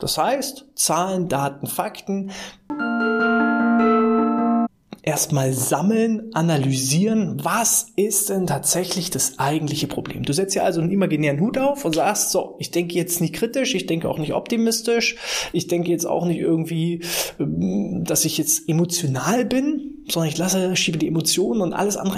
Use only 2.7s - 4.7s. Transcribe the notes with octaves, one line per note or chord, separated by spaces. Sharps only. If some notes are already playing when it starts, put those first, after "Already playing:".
Already playing: D4
A#3 F6
A4 F6
A#3 F6
D4
A#3
A4 E6
A#3
D4
A#3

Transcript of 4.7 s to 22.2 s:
erstmal sammeln, analysieren, was ist denn tatsächlich das eigentliche Problem. Du setzt ja also einen imaginären Hut auf und sagst, so, ich denke jetzt nicht kritisch, ich denke auch nicht optimistisch, ich denke jetzt auch nicht irgendwie, ähm, dass ich jetzt emotional bin, sondern ich lasse, schiebe die Emotionen und alles andere